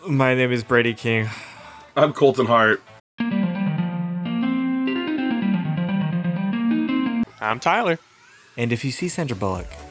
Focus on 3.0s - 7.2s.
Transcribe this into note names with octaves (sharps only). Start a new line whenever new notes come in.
A#3
G3
F3
G3
D#3
F3
A#3
C4
G4
F4
D#4
C4
A#3
G3
F3
D#3
F3
G3
D#3
F3
F3
G3
A#3
D#4
C4
A#3